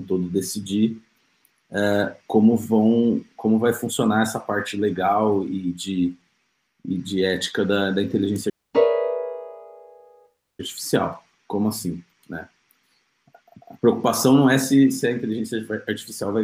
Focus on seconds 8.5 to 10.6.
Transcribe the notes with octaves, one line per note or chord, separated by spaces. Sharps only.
G#4 A#4 B4 C#5 D5 E5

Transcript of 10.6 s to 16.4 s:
artificial. Como assim, né? A preocupação não é se, se a inteligência artificial vai